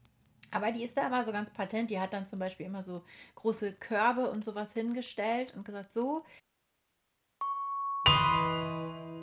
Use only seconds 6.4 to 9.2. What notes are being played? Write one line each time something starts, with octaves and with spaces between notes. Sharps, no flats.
C#6
E3 B4 D#5 C6 F7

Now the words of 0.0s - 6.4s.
Aber die ist da immer so ganz patent. Die hat dann zum Beispiel immer so große Körbe und sowas hingestellt und gesagt, so,